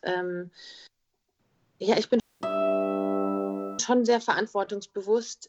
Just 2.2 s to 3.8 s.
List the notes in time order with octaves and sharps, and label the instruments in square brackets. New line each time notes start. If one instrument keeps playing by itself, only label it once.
[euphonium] G2 [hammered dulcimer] E5